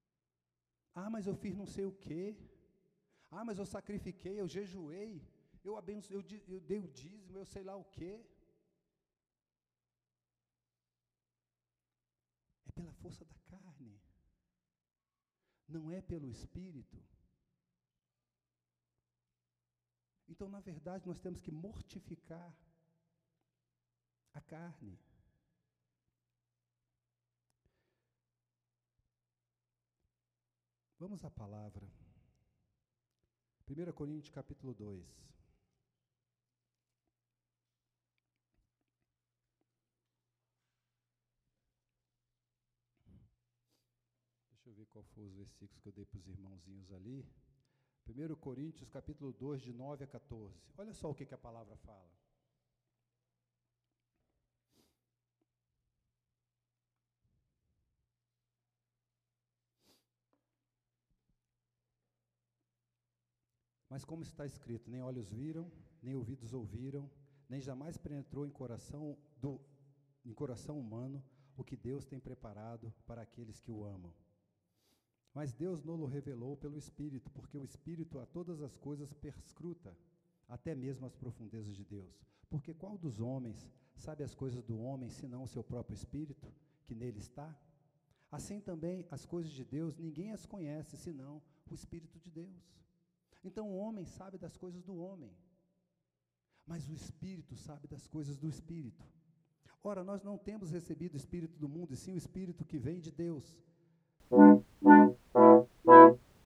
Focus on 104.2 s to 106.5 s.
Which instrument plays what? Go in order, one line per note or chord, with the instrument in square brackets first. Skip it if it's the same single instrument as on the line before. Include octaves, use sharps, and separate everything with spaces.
[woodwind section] B2 G#3 D4
B2 G#3 D4
B2 A3 E4
B2 A3 E4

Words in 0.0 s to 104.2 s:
Ah, mas eu fiz não sei o quê. Ah, mas eu sacrifiquei, eu jejuei, eu, abenço, eu, eu dei o dízimo, eu sei lá o quê. É pela força da carne, não é pelo espírito. Então, na verdade, nós temos que mortificar a carne. Vamos à palavra. 1 Coríntios capítulo 2. Deixa eu ver qual foi os versículos que eu dei para os irmãozinhos ali. 1 Coríntios capítulo 2, de 9 a 14. Olha só o que, que a palavra fala. Mas como está escrito, nem olhos viram, nem ouvidos ouviram, nem jamais penetrou em coração do em coração humano o que Deus tem preparado para aqueles que o amam. Mas Deus não o revelou pelo Espírito, porque o Espírito a todas as coisas perscruta, até mesmo as profundezas de Deus. Porque qual dos homens sabe as coisas do homem, senão o seu próprio Espírito, que nele está? Assim também as coisas de Deus, ninguém as conhece, senão o Espírito de Deus. Então o homem sabe das coisas do homem, mas o Espírito sabe das coisas do Espírito. Ora, nós não temos recebido o Espírito do mundo, e sim o Espírito que vem de Deus,